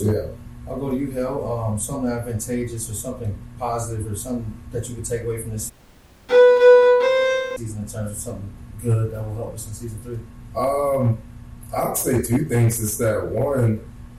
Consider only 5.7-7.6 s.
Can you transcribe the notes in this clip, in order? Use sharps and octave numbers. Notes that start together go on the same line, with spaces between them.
B4
B4
C5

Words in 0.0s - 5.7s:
Yeah. I'll go to you, Hale. Um, something advantageous or something positive or something that you could take away from this